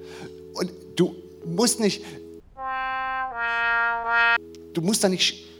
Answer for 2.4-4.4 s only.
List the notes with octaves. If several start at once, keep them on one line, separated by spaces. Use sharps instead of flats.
C4
A#3
A#3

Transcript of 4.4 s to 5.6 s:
du musst da nicht